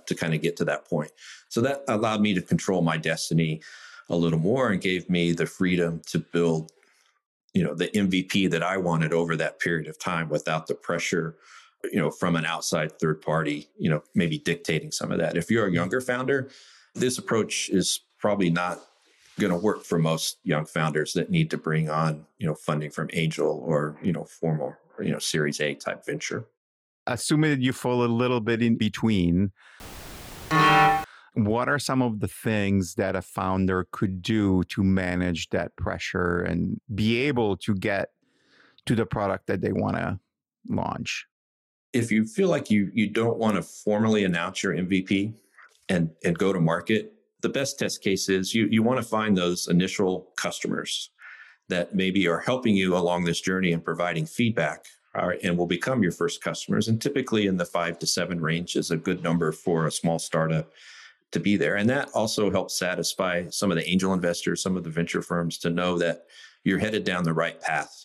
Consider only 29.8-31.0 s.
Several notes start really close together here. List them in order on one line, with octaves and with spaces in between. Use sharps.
D#3 D3 G3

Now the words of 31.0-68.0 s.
what are some of the things that a founder could do to manage that pressure and be able to get to the product that they want to launch? If you feel like you you don't want to formally announce your MVP and and go to market, the best test case is you you want to find those initial customers that maybe are helping you along this journey and providing feedback uh, and will become your first customers. And typically in the five to seven range is a good number for a small startup to be there. And that also helps satisfy some of the angel investors, some of the venture firms to know that you're headed down the right path.